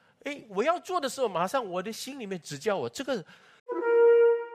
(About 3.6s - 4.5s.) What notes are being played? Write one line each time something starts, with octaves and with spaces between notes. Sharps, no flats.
B4
E4
A#4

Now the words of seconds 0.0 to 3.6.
哎，我要做的时候，马上我的心里面指教我，这个